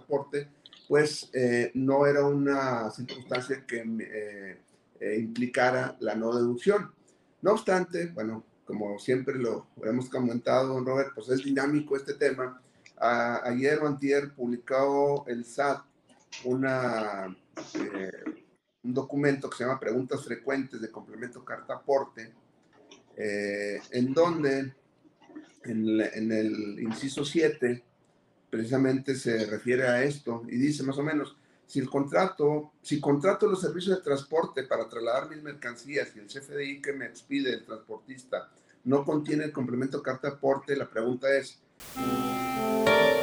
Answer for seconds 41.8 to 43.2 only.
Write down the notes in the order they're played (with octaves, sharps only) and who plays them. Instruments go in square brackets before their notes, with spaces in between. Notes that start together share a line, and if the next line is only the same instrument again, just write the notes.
[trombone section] C#2 B2 [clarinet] C4
[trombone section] C3 A3
[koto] A#4 [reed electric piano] C#5 [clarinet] D5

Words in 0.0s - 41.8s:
aporte, pues eh, no era una circunstancia que implicara la no deducción. No obstante, bueno, como siempre lo hemos comentado, Robert, pues es dinámico este tema. ayer o antier publicado el SAT una, eh, un documento que se llama Preguntas Frecuentes de Complemento Carta Aporte, eh, en donde en, el inciso 7 precisamente se refiere a esto y dice más o menos, si el contrato, si contrato los servicios de transporte para trasladar mis mercancías y el CFDI que me expide el transportista no contiene el complemento carta aporte, la pregunta es,